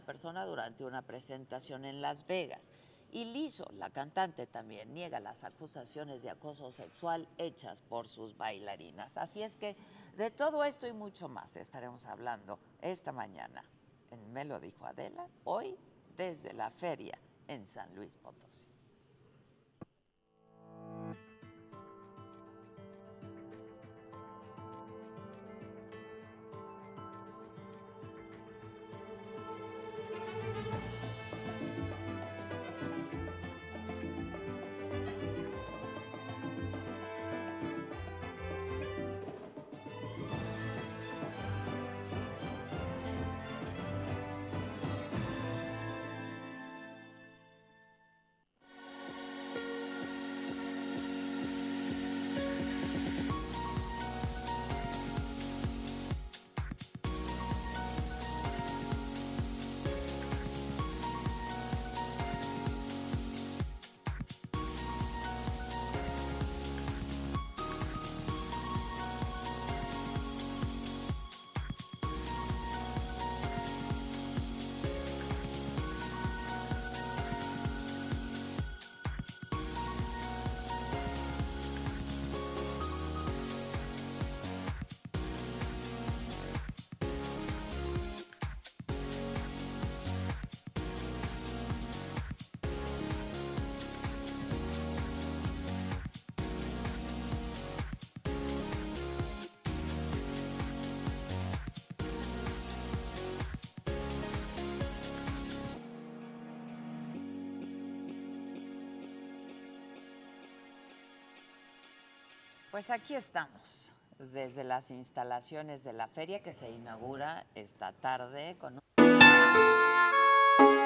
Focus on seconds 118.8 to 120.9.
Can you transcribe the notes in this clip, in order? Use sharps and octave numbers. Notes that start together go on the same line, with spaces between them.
E3 B3 D4
F4 A5
A4
C#5
C#4 G#4